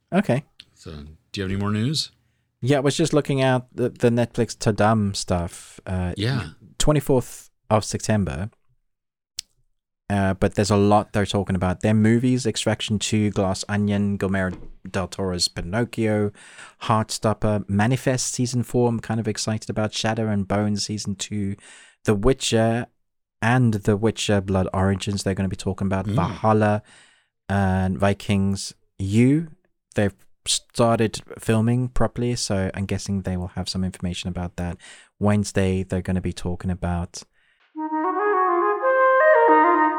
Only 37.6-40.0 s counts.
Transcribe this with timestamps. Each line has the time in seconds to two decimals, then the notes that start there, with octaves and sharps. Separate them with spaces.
37.75 D#4
37.91 D#4
38.04 F#4
38.14 F#4
38.19 G#4
38.33 F#4
38.48 F4
38.62 G#4
38.82 C5
39.20 D#5
39.35 A#4
39.48 D#4
39.64 F4
39.75 D#4